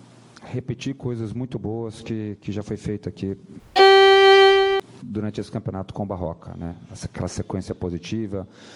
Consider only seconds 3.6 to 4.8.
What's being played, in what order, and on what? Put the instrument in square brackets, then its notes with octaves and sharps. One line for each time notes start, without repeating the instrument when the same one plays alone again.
[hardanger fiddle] G4